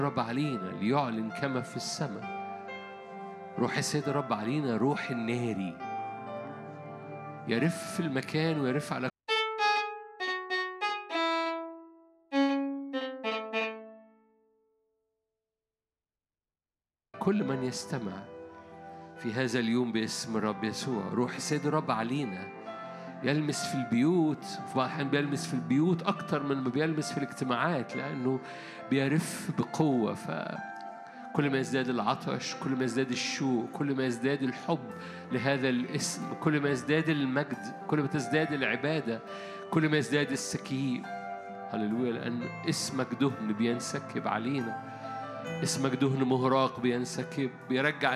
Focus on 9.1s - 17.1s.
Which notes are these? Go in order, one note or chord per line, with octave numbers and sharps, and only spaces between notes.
A4
G#4
F#4
F#4
G#4
E4
C#4
C4
A3
A3